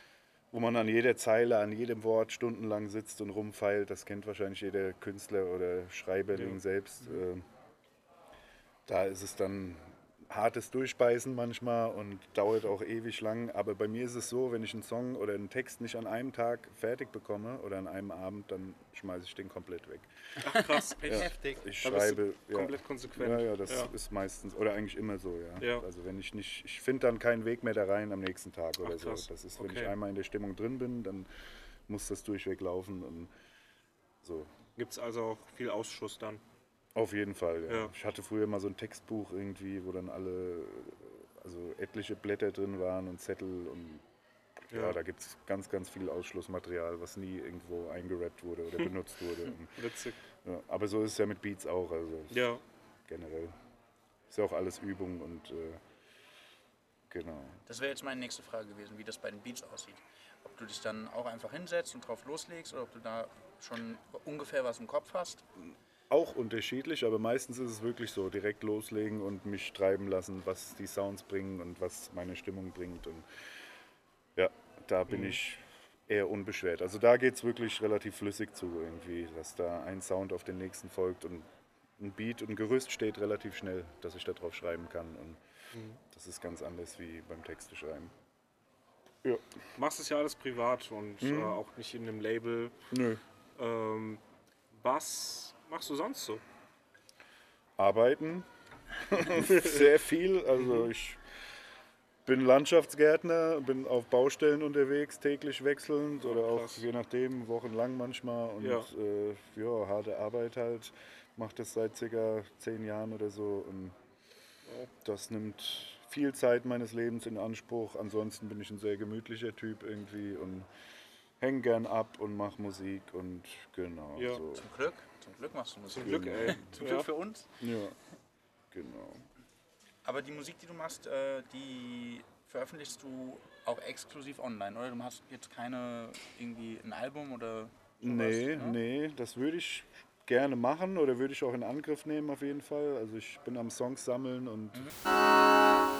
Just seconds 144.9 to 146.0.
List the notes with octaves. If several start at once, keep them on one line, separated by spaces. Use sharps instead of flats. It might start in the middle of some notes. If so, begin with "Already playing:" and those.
G#3 C#4 D#4 F#4 E6 F#6